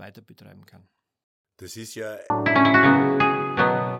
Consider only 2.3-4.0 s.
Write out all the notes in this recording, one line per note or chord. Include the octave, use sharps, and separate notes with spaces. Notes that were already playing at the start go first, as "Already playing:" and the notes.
Already playing: A2 F#3 A3 D4
E4
C#4
E4
F#4
C#3 F#3 B3
G#4
B2 F#3 B3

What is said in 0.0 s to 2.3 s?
weiter betreiben kann. Das ist ja